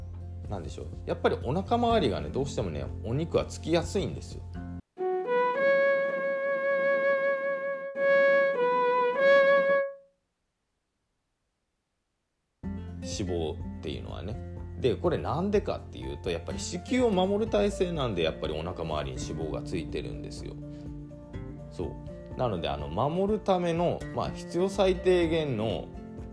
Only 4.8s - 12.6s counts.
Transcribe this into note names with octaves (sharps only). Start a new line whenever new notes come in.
F#4
B4
C#5
C#5
C#5
B4
C#5